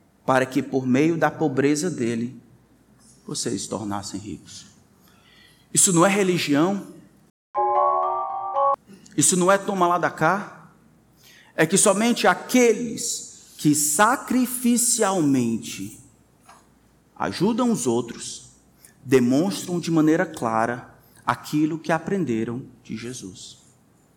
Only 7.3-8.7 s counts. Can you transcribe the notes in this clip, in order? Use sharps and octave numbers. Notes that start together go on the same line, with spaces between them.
F#4 D5 G#5 C6
E5 F#5 G#5 A#5 C6 C#6
G5 A#5 D6
G5
C#5 G#5 C6 C#6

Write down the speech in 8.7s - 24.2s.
isso não é toma lá da cá, é que somente aqueles que sacrificialmente ajudam os outros, demonstram de maneira clara aquilo que aprenderam de Jesus.